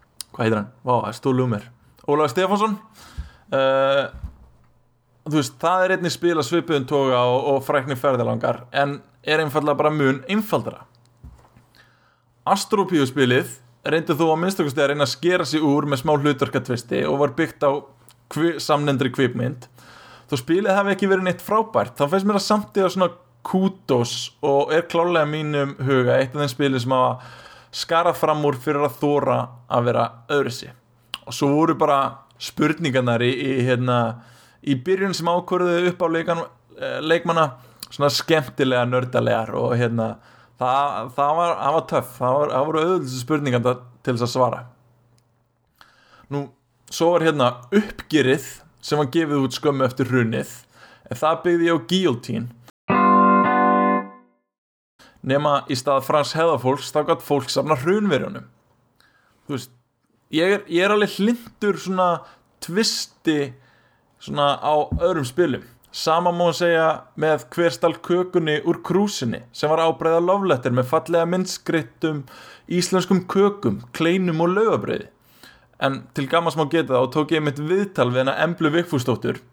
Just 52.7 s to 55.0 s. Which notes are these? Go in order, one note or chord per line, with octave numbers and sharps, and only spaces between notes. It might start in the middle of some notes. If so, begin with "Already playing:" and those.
G3 B3 D4 F4
G3 B3 D4 F4